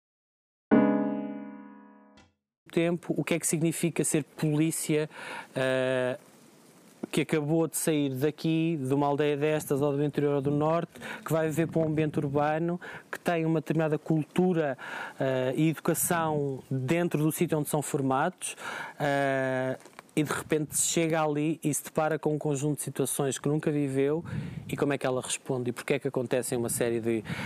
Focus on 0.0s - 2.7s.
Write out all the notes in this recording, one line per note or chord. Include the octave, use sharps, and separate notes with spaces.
C#3 G#3 B3 D4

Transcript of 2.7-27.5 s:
tempo o que é que significa ser polícia uh, que acabou de sair daqui, de uma aldeia destas ou do interior do norte, que vai viver para um ambiente urbano, que tem uma determinada cultura uh, e educação dentro do sítio onde são formados. Uh, e de repente chega ali e se depara com um conjunto de situações que nunca viveu e como é que ela responde e porque é que acontecem uma série de